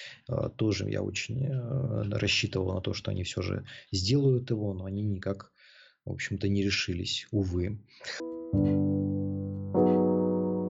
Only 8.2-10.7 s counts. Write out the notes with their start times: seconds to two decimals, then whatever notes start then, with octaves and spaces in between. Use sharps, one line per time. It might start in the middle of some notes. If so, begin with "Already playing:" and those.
Already playing: B3 E4
8.53 G2 D3 G3 B3
9.74 F#3 B3 D#4 G#4